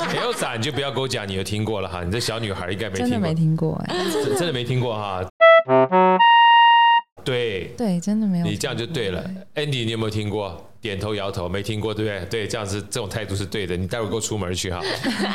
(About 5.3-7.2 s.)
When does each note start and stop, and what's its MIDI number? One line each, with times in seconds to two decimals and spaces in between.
5.41 5.58 76
5.68 5.84 48
5.91 6.16 54
6.19 6.98 82